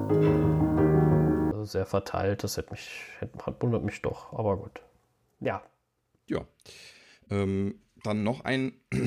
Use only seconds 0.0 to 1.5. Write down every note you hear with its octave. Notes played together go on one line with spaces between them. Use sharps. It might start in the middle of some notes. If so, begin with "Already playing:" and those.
Already playing: G#1
D#3 G#4
D#2
D#2
D#3
D#2 G4
F#3
D#2
D#3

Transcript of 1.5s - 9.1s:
also sehr verteilt. Das hat mich, hat, wundert mich doch, aber gut. Ja. Ja. Ähm, dann noch ein